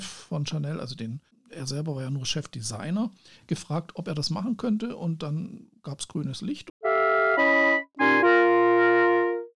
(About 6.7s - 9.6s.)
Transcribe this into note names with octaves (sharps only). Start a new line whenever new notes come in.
G4 A4 E5 F5
C#4 E4 D#5 B5
A#2 C#4 D#4 G4 G#5 C6
F4 A#4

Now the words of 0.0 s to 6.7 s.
von Chanel, also den er selber war ja nur Chefdesigner, gefragt, ob er das machen könnte. Und dann gab es grünes Licht